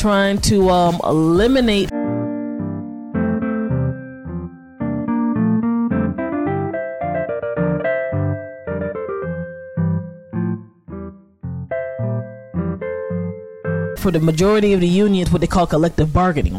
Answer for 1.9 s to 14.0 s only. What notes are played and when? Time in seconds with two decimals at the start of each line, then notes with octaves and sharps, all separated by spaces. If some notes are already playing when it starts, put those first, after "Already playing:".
Already playing: A#3 D4
2.04 A#2 G3
2.59 G2 E3 G3
3.14 F2 E3 G3 A3 C4
3.42 A3 C4
3.69 E2 C3 G3
4.25 E2 D3 F3
4.80 E2 C3 G3 A#3 D4
5.08 A#3 D4
5.35 A#2 F3 A3
5.63 A#3
5.91 F2 D3 G3 A3 C4
6.18 C4 E4
6.32 D4 F4
6.45 G2 D3 G3 E4 G4
6.73 C5 E5
7.01 F2 D3 F3 D5 F5
7.14 C5 E5
7.29 A#4 D5
7.42 A#4 D5
7.57 E2 D3 F3 A#4 D5
7.80 D5
7.84 C5 E5
8.12 G2 D3 G3
8.67 F2 D3 G3 A#4 D5
8.81 A#4 D5
8.95 A4 C5
9.09 G4 A#4
9.22 F2 E3 C5
9.77 G2 E3 G3
10.33 A2 F3
10.88 E2 E3 G3
11.43 F2 C3
11.71 C5 E5
11.99 A#2 G3
12.54 F2 E3 G3
12.81 A4 C5
13.10 G2 F3
13.65 G2 E3 G3 A4 C5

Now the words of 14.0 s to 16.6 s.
for the majority of the unions what they call collective bargaining